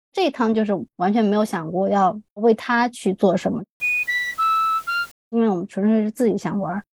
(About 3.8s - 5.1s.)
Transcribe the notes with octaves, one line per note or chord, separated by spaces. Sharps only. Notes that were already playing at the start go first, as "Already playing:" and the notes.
D#7
B6
E6
F6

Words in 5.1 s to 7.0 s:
因为我们纯粹是自己想玩。